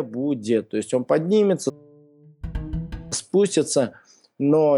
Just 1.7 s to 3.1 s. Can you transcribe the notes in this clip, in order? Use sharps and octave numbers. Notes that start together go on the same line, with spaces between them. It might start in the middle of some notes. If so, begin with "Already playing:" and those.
Already playing: D3
E3
D#3
E3
E3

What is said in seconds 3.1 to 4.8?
спустится, но